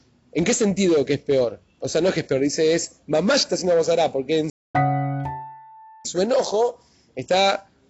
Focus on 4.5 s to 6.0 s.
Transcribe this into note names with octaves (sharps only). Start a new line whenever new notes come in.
C#3 F#5 D#6 B6
A5